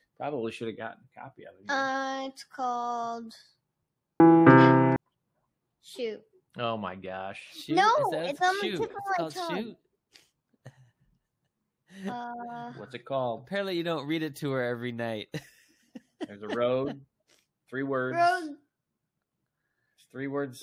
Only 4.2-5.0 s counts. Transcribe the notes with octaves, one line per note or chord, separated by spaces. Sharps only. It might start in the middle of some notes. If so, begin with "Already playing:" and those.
Already playing: E3
C3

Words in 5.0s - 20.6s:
Shoot. Oh my gosh! Shoot, No, it's on the shoot. tip of my called tongue. shoot. Uh, What's it called? Apparently, you don't read it to her every night. There's a road. Three words. road. Three words.